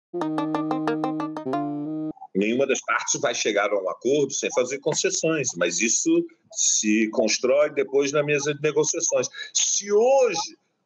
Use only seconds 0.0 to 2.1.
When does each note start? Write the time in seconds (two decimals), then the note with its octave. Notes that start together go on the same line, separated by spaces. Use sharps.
0.14 F3
0.21 D#3 D#4
0.38 D4
0.55 D4
0.71 C4
0.87 A#3
1.04 C4
1.20 D4
1.37 D#4
1.46 C3
1.53 D3 F4
1.86 D#3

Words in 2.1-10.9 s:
nenhuma das partes vai chegar a um acordo sem fazer concessões, mas isso se constrói depois na mesa de negociações. Se hoje